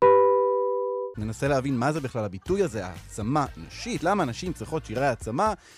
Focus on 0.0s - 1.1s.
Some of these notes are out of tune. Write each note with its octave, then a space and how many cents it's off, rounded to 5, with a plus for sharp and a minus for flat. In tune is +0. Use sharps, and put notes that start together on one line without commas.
G4 +0 B4 +0 B5 +0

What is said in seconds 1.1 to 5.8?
ננסה להבין מה זה בכלל הביטוי הזה, העצמה נשית, למה נשים צריכות שירי העצמה,